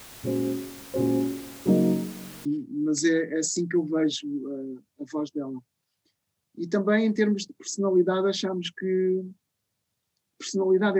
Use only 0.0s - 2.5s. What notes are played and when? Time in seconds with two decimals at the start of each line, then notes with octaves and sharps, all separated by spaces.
0.23 A#2 G#3 C#4 F#4 C5
0.94 A#2 G#3 C#4 F#4 C5
1.65 C#3 F#3 A#3 D#4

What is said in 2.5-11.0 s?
mas é, é assim que eu vejo a, a, voz dela. E também em termos de personalidade, achamos que personalidade